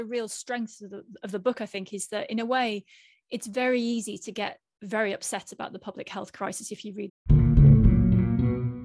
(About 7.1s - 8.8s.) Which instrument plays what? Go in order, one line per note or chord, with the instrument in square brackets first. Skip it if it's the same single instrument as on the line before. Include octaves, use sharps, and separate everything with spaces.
[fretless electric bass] A#2 [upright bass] D3
[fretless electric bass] A2 [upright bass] C#3
[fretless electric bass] A#2 [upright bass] F#3
[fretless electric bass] A#2
B2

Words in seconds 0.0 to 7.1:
real strengths of the of the book, I think, is that in a way, it's very easy to get very upset about the public health crisis if you read